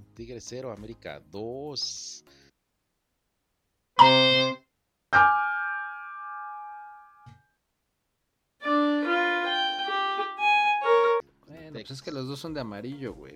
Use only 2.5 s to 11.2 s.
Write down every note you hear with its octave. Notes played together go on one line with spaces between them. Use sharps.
C3 C5 A#5
G#5 D6 F6 G6
D4 D5
F4 B4
G5
G4
G#5
A#4 C#5